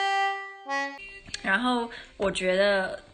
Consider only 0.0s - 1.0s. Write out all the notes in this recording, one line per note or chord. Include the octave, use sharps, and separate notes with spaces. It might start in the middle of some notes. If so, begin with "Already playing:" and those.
Already playing: G4
C#4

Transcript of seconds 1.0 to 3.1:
然后我觉得。